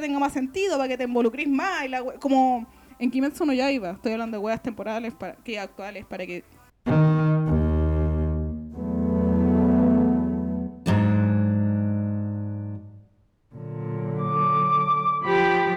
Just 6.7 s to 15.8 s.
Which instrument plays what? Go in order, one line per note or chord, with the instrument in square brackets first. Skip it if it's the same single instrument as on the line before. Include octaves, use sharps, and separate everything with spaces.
[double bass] D#3
D#2
[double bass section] E2 F#3 A3 B3
[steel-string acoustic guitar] G#2 F#3 D4
[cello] A#2 [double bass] D3 F#3
[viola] D6
[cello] F3 G4 [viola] B5